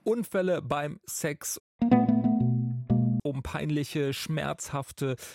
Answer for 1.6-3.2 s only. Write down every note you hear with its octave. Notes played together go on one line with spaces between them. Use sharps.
A#3
A#2 A3 B3
A3 B3
A3 B3
B2
B2 G#3 A#3